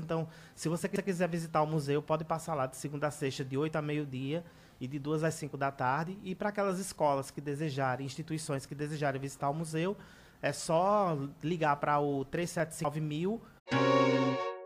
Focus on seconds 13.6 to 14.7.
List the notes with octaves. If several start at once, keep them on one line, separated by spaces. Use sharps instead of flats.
C3 C4 C#4 F#4 A#4 C#5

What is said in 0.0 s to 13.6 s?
Então, se você quiser visitar o museu, pode passar lá de segunda a sexta, de 8 a meio-dia e de 2 às 5 da tarde. E para aquelas escolas que desejarem, instituições que desejarem visitar o museu, é só ligar para o 375 mil